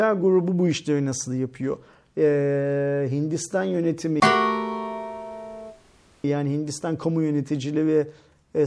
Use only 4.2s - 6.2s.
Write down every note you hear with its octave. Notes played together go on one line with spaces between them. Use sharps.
A3 F#4 G4 A#4 F#5 B5 C#6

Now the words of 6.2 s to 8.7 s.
yani Hindistan kamu yöneticileri e,